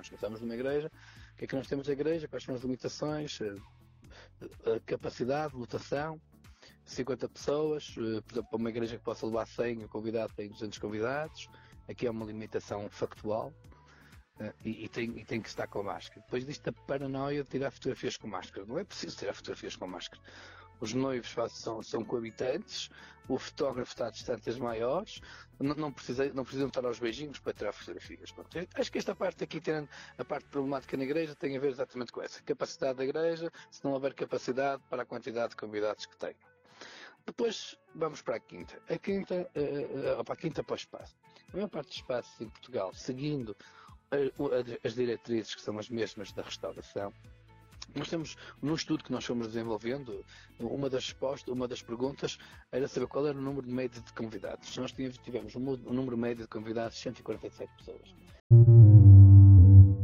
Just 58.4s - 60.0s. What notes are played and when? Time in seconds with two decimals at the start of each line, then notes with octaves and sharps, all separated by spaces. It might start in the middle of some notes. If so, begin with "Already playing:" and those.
58.51 A#2
58.66 A#2
58.82 G#2
58.99 G2
59.58 F2
59.64 G2